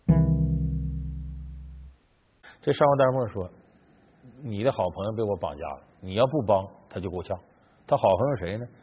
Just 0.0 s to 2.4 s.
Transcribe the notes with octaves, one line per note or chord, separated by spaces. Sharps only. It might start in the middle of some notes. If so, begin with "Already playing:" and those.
C2 D#3 E3